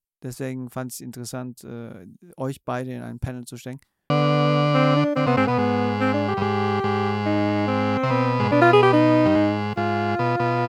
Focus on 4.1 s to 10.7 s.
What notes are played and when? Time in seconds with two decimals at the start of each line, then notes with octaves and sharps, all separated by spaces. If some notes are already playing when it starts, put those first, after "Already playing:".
Already playing: D3 B3
4.74 C4
4.96 D4
5.16 D3 C4
5.26 C3 B3
5.37 G#2 C4
5.47 B2 B3
5.58 G#2
6.00 C4
6.14 D4
6.28 G4
6.37 G2
6.41 G#2 G4
6.84 G#2
7.26 D#4
7.67 C4
8.03 C3
8.10 B2
8.40 G#2
8.51 B2 D4
8.61 F4
8.73 G#4
8.83 G4
8.93 D#4
9.25 G2
9.35 G#2
9.77 G#2 F4
10.19 B2
10.40 B2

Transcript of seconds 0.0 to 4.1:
deswegen fand ich es interessant, äh, euch beide in ein Panel zu stecken.